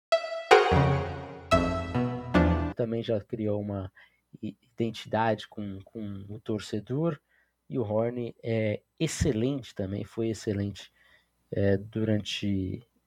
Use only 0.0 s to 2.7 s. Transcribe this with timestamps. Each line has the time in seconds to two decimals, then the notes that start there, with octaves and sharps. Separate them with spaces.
0.12 E5
0.51 F#4 G#4 A#4 C5 F#5 G5
0.72 F2 C#3
1.51 G#1 F2 E5 E6
1.95 B2
2.34 E2 F3 D4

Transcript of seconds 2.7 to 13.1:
Também já criou uma identidade com, com o torcedor. E o Horn é excelente também, foi excelente é, durante